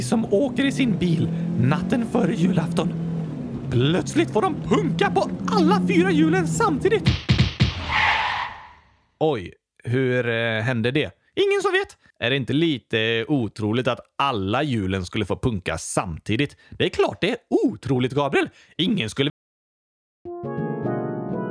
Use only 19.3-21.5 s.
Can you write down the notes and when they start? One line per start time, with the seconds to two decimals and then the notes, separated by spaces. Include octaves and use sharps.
20.25 F4
20.43 C#3 A#3 G#4 C#5
20.57 D3 E3 A3 A#3 G#4
20.83 B2 G3 D4 F4 D#5 F#5
21.29 F#3 A3 E4 B4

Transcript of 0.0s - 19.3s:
som åker i sin bil natten före julafton. Plötsligt får de punka på alla fyra hjulen samtidigt. Oj, Hur eh, hände det? Ingen som vet. Är det inte lite otroligt att alla hjulen skulle få punka samtidigt? Det är klart det är otroligt, Gabriel. Ingen skulle